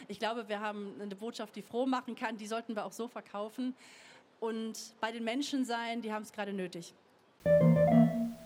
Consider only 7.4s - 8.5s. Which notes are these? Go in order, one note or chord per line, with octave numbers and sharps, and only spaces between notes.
E2 D5
E3 A#3 C5
E2 D5
F5
E3 A#3 E5